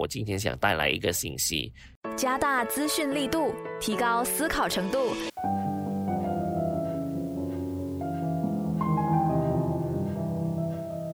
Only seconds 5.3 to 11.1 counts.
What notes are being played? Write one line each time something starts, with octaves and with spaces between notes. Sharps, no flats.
F#5
G2 G5
D3
G2
F2 F#5
F5
E3
D#5
E3
E5
C#3 E5
C#3
F2
F#2
F#2
C#3
E3 F5
E3
G#2
E2
C6
D#3
G#5
E2
G5
C3 D#5
F2
C3
G2
E3
E3
E3 E5
E5
E3
D#5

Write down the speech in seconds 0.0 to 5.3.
我今天想带来一个信息。加大资讯力度，提高思考程度，